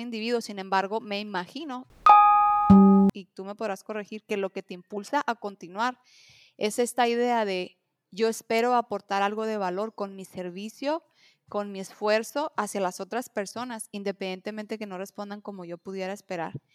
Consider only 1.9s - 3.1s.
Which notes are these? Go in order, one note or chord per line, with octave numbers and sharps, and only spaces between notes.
G#5 D#6
G3